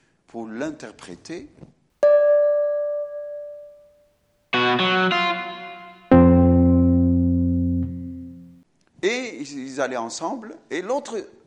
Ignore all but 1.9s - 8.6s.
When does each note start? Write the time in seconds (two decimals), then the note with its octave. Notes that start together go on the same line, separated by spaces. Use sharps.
2.03 D5
4.54 B2 F#4
4.80 F#3
5.12 F4
6.12 F2 F3 C4